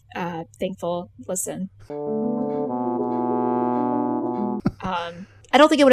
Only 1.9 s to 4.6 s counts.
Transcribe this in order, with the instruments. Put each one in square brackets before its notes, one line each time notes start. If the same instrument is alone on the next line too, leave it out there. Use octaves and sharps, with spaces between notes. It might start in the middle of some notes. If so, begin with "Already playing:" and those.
Already playing: [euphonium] D3
[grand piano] A3
B3
C4
C4
[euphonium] B2
[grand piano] F4
[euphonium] B2 [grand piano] G#4
[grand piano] E4
F4
G#4
F4
E4
D4
D4
E4
[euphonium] B2 [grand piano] F4
[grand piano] G#3